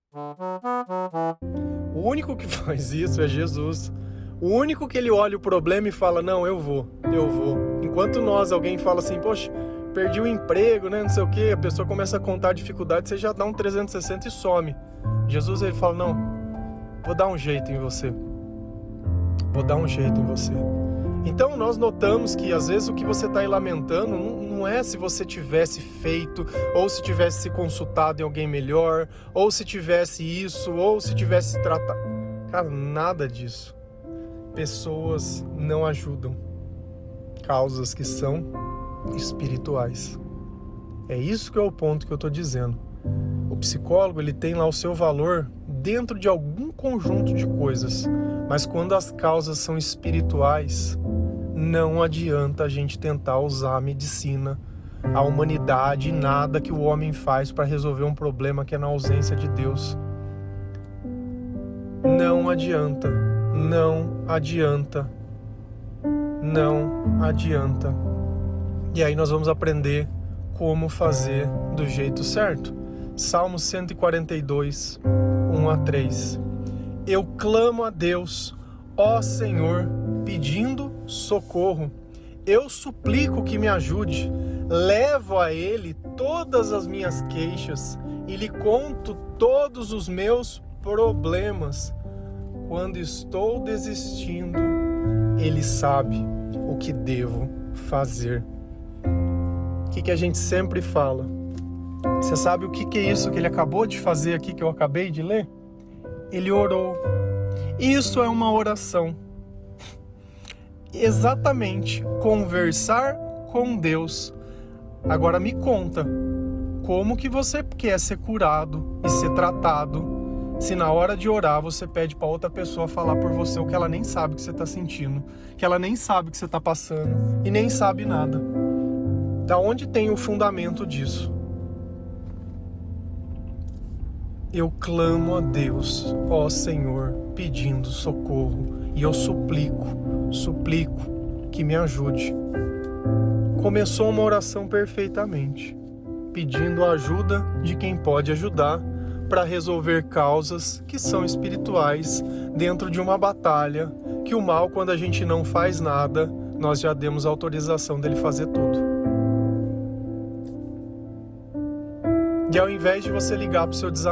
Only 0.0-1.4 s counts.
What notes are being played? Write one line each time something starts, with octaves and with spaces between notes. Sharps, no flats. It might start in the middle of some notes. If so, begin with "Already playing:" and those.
D3
F#3
B3
F#3
E3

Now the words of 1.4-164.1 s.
O único que faz isso é Jesus. O único que ele olha o problema e fala, não, eu vou, eu vou. Enquanto nós, alguém fala assim, poxa, perdi o emprego, né? Não sei o que. A pessoa começa a contar a dificuldade, você já dá um 360 e some. Jesus ele fala: Não, vou dar um jeito em você. Vou dar um jeito em você. Então nós notamos que às vezes o que você está aí lamentando não, é se você tivesse feito, ou se tivesse se consultado em alguém melhor, ou se tivesse isso, ou se tivesse tratado. Cara, nada disso. Pessoas não ajudam. Causas que são espirituais. É isso que é o ponto que eu estou dizendo. O psicólogo ele tem lá o seu valor dentro de algum conjunto de coisas, mas quando as causas são espirituais, não adianta a gente tentar usar a medicina, a humanidade, nada que o homem faz para resolver um problema que é na ausência de Deus. Não adianta, não adianta, não adianta. E aí nós vamos aprender como fazer do jeito certo. Salmo 142, 1 a 3. Eu clamo a Deus, ó Senhor, pedindo socorro. Eu suplico que me ajude. Levo a Ele todas as minhas queixas e lhe conto todos os meus problemas. quando estou desistindo, Ele sabe o que devo fazer. O que, que a gente sempre fala? Você sabe o que, que é isso que ele acabou de fazer aqui que eu acabei de ler? Ele orou. Isso é uma oração. Exatamente, conversar com Deus. Agora me conta, como que você quer ser curado e ser tratado se na hora de orar você pede para outra pessoa falar por você o que ela nem sabe que você está sentindo, que ela nem sabe que você está passando e nem sabe nada? Da onde tem o fundamento disso? Eu clamo a Deus, ó Senhor, pedindo socorro, e eu suplico, suplico que me ajude. Começou uma oração perfeitamente, pedindo a ajuda de quem pode ajudar para resolver causas que são espirituais dentro de uma batalha que o mal, quando a gente não faz nada, nós já demos autorização dele fazer tudo. E ao invés de você ligar pro seu,